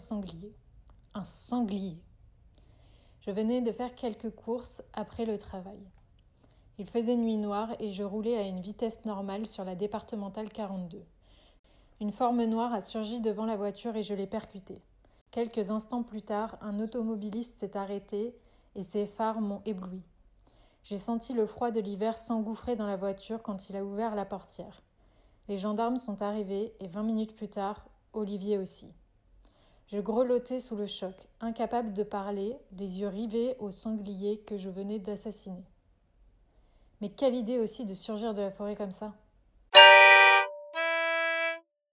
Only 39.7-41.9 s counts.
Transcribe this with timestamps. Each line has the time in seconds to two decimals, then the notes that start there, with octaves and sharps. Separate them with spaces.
39.75 G4 A#4 B4 D5 A#5 G6
40.76 E4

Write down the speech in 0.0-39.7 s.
sanglier. Un sanglier. Je venais de faire quelques courses après le travail. Il faisait nuit noire et je roulais à une vitesse normale sur la départementale 42. Une forme noire a surgi devant la voiture et je l'ai percutée. Quelques instants plus tard, un automobiliste s'est arrêté et ses phares m'ont ébloui. J'ai senti le froid de l'hiver s'engouffrer dans la voiture quand il a ouvert la portière. Les gendarmes sont arrivés et vingt minutes plus tard, Olivier aussi. Je grelottais sous le choc, incapable de parler, les yeux rivés au sanglier que je venais d'assassiner. Mais quelle idée aussi de surgir de la forêt comme ça